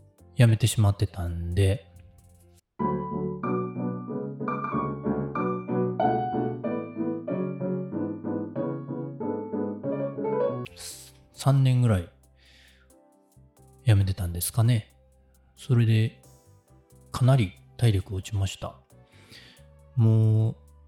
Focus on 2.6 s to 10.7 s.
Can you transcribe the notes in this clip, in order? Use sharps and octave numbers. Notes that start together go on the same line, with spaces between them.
D2 D3 F#3 B5
D2 D3 F#3
B2 F#3 B3 D4 D6
B2 F#3 B3 D4
C#3 G#3 B3
C#3 G#3 B3
D6
D6
D2 C#3 G#3 D4 C#6
D2 C#3 G#3 D4
B2 F#3 B3 D4 D6
B2 F#3 B3 D4
C#2 B2 A3 D4 F#5
C#2 B2 A3 D4
A2 E3 B3 D5
A2 E3 B3
C#3 F#3 C#4 D5
C#3 F#3 C#4
G#2 E3 B3 D4
G#2 E3 B3 D4
C#3 E3 B3 C#5
C#3 E3 B3
G#2 G#3 B3 D4 A4
G#2 G#3 B3 D4
C#3 G#3 C#4 C#5
D5
C#5
C#3 G#3 C#4
A4
B4
C#5
B2